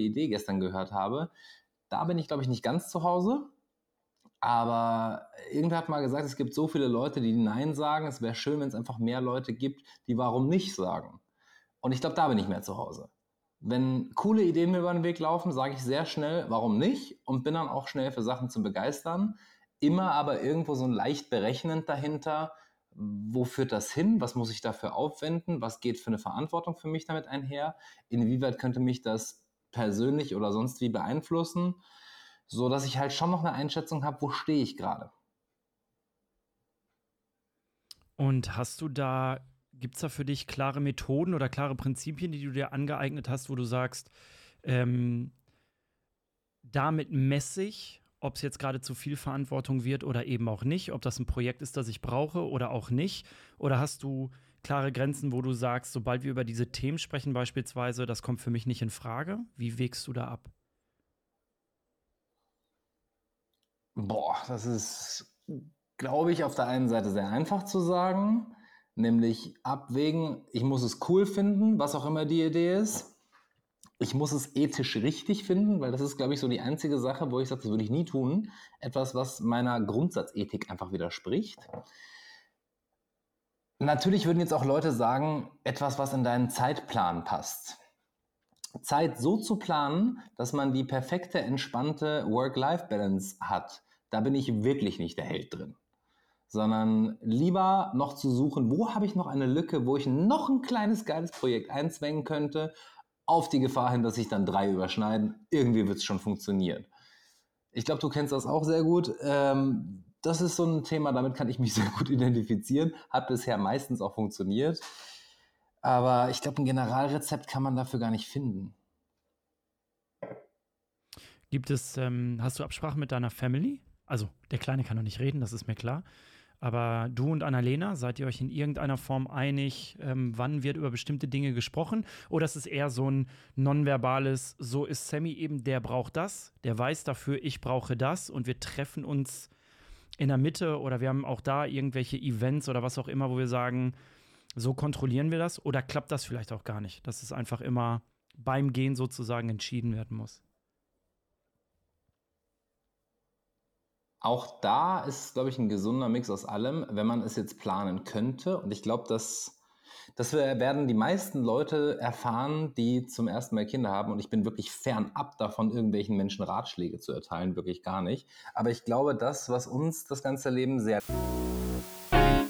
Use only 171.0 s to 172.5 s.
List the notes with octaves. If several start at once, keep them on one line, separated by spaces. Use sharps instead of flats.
B1 F#3 E4
D1 C#3 G#3 C#4 D#4 F4 F#4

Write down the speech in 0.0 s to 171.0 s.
Idee gestern gehört habe, da bin ich, glaube ich, nicht ganz zu Hause. Aber irgendwer hat mal gesagt, es gibt so viele Leute, die Nein sagen. Es wäre schön, wenn es einfach mehr Leute gibt, die Warum nicht sagen. Und ich glaube, da bin ich mehr zu Hause. Wenn coole Ideen mir über den Weg laufen, sage ich sehr schnell, warum nicht? Und bin dann auch schnell für Sachen zu begeistern. Immer aber irgendwo so ein leicht berechnend dahinter. Wo führt das hin? Was muss ich dafür aufwenden? Was geht für eine Verantwortung für mich damit einher? Inwieweit könnte mich das persönlich oder sonst wie beeinflussen, so dass ich halt schon noch eine Einschätzung habe, wo stehe ich gerade. Und hast du da, gibt es da für dich klare Methoden oder klare Prinzipien, die du dir angeeignet hast, wo du sagst, ähm, damit messe ich, ob es jetzt gerade zu viel Verantwortung wird oder eben auch nicht, ob das ein Projekt ist, das ich brauche oder auch nicht? Oder hast du klare Grenzen, wo du sagst, sobald wir über diese Themen sprechen, beispielsweise, das kommt für mich nicht in Frage? Wie wägst du da ab? Boah, das ist, glaube ich, auf der einen Seite sehr einfach zu sagen, nämlich abwägen, ich muss es cool finden, was auch immer die Idee ist ich muss es ethisch richtig finden, weil das ist, glaube ich, so die einzige Sache, wo ich sage, das würde ich nie tun. Etwas, was meiner Grundsatzethik einfach widerspricht. Natürlich würden jetzt auch Leute sagen, etwas, was in deinen Zeitplan passt. Zeit so zu planen, dass man die perfekte, entspannte Work-Life-Balance hat, da bin ich wirklich nicht der Held drin. Sondern lieber noch zu suchen, wo habe ich noch eine Lücke, wo ich noch ein kleines geiles Projekt einzwängen könnte auf die Gefahr hin, dass sich dann drei überschneiden. Irgendwie wird es schon funktionieren. Ich glaube, du kennst das auch sehr gut. Ähm, das ist so ein Thema, damit kann ich mich sehr gut identifizieren. Hat bisher meistens auch funktioniert. Aber ich glaube, ein Generalrezept kann man dafür gar nicht finden. Gibt es, ähm, hast du Absprachen mit deiner Family? Also, der Kleine kann noch nicht reden, das ist mir klar. Aber du und Annalena, seid ihr euch in irgendeiner Form einig, ähm, wann wird über bestimmte Dinge gesprochen? Oder ist es eher so ein nonverbales, so ist Sammy eben, der braucht das, der weiß dafür, ich brauche das und wir treffen uns in der Mitte oder wir haben auch da irgendwelche Events oder was auch immer, wo wir sagen, so kontrollieren wir das oder klappt das vielleicht auch gar nicht, dass es einfach immer beim Gehen sozusagen entschieden werden muss? Auch da ist, glaube ich, ein gesunder Mix aus allem, wenn man es jetzt planen könnte. Und ich glaube, dass das werden die meisten Leute erfahren, die zum ersten Mal Kinder haben. Und ich bin wirklich fernab davon, irgendwelchen Menschen Ratschläge zu erteilen, wirklich gar nicht. Aber ich glaube, das, was uns das ganze Leben sehr